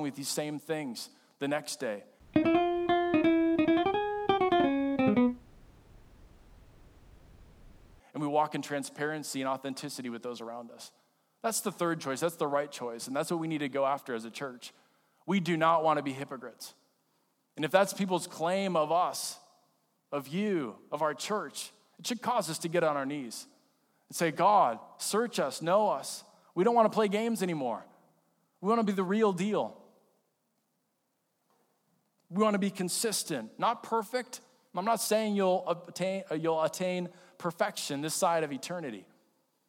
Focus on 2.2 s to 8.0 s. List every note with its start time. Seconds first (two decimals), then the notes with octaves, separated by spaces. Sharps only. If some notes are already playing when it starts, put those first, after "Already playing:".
2.36 D#4
2.45 E4
2.55 F4
2.89 F4
3.14 D#4
3.24 E4
3.59 D#4
3.68 E4
3.77 F4
3.86 G4
3.94 G#4
4.29 G4
4.41 F#4
4.52 F4
4.60 D4
4.64 C#4
4.99 C4
5.08 G#3
5.17 B3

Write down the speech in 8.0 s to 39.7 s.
And we walk in transparency and authenticity with those around us. That's the third choice. That's the right choice. And that's what we need to go after as a church. We do not want to be hypocrites. And if that's people's claim of us, of you, of our church, it should cause us to get on our knees and say, God, search us, know us. We don't want to play games anymore. We want to be the real deal. We want to be consistent, not perfect. I'm not saying you'll attain, uh, you'll attain perfection this side of eternity.